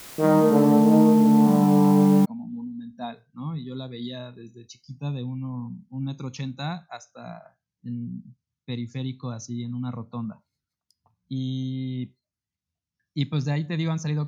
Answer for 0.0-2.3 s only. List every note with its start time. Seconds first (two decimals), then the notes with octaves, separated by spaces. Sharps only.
0.19 D#3 G3
0.40 A3
0.51 D3
0.61 A3
0.82 D#3
1.13 D3
1.46 G3